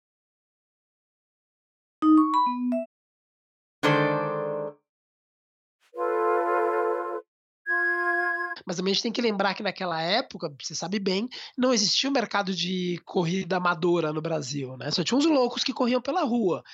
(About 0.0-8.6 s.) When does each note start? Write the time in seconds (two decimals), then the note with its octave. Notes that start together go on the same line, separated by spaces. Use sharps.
2.02 D#4
2.18 C#6
2.34 B5
2.46 B3
2.72 E5
3.83 D3 D#3 G#3 A4 C5 D5
5.95 F4 A4 B4 C#5
7.67 F4 G#6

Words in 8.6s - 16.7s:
Mas também a gente tem que lembrar que naquela época, você sabe bem, não existia o mercado de corrida amadora no Brasil, né? Só tinha uns loucos que corriam pela rua.